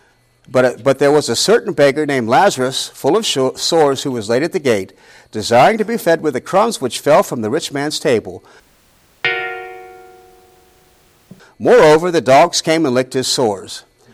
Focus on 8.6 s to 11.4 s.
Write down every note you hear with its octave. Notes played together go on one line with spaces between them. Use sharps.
F4 F#4 A#4 D#5 F5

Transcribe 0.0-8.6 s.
But, uh, but there was a certain beggar named Lazarus, full of sores, who was laid at the gate, desiring to be fed with the crumbs which fell from the rich man's table.